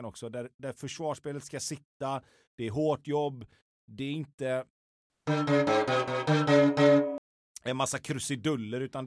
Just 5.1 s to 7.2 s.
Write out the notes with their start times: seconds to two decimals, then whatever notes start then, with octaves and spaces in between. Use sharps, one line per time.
5.27 D3
5.47 C#3
5.67 G#2
5.88 B2
6.08 B2
6.27 D3
6.47 C#3
6.77 C#3